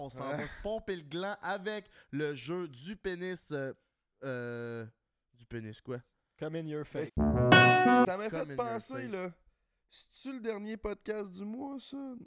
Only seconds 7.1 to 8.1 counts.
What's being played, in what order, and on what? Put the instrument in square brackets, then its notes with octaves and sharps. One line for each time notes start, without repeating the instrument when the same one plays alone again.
[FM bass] D2
B2
[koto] F#4
[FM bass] B3